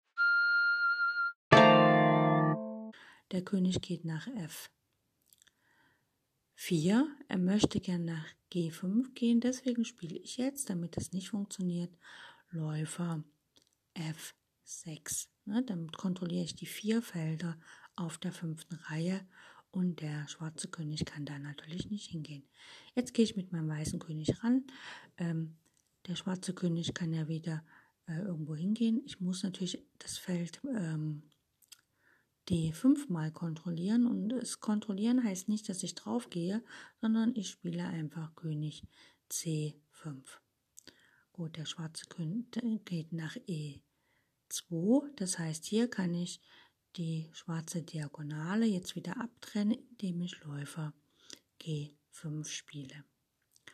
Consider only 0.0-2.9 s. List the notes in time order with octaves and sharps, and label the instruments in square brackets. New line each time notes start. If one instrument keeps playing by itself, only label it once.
[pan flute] F6
[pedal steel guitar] D#3 F3 D5 [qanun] A3 C5 A#5 [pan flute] F5